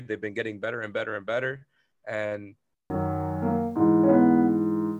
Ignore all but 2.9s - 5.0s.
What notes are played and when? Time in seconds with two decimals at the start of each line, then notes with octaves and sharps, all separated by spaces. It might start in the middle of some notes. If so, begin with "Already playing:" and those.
Already playing: F#2 D#3 F#3
3.42 A#3
3.75 G#2 E3
4.03 C#4
4.09 B3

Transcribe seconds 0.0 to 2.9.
They've been getting better and better and better. And